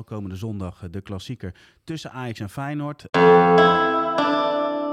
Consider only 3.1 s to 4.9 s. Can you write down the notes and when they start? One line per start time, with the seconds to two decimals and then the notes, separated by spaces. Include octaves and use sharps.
3.14 F2
3.58 E4
4.18 D4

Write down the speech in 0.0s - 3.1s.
Komende zondag uh, de klassieker tussen Ajax en Feyenoord.